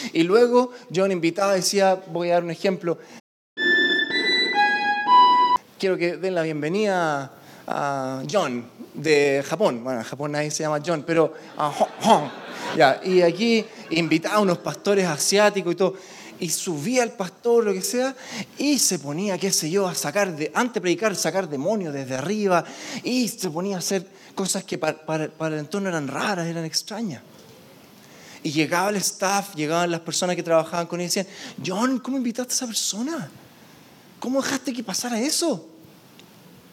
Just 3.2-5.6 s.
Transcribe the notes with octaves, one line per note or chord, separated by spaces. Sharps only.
A6
B6
G#5
B5